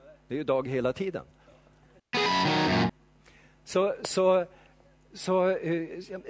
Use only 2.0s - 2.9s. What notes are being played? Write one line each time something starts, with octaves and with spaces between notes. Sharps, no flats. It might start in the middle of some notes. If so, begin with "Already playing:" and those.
B3 G#4
F#2 B5
D#3 F#3
F#2 A#2